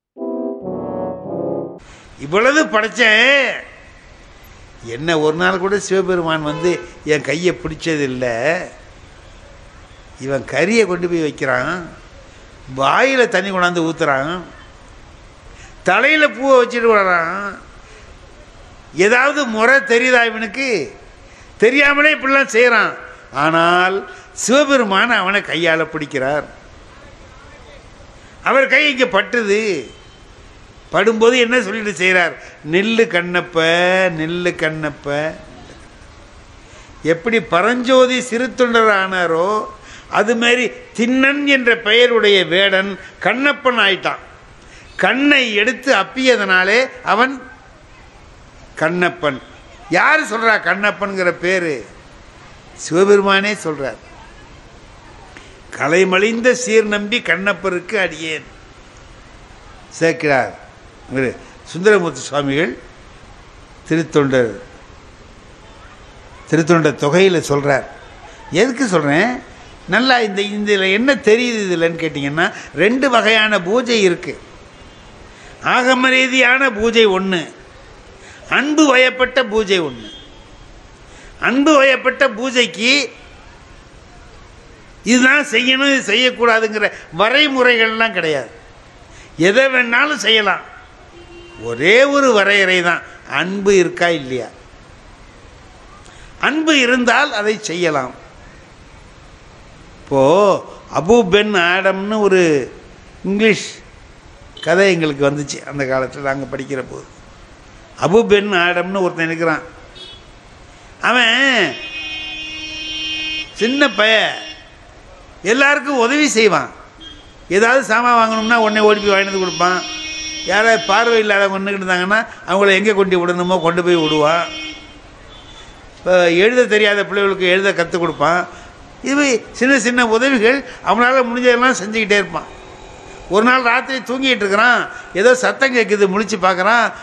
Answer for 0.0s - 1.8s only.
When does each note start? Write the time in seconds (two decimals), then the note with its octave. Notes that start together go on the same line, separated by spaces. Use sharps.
0.18 B3 C4 E4 G4
0.62 E2 A#2 D3 F#3
1.24 G#2 C#3 E3 F3 G3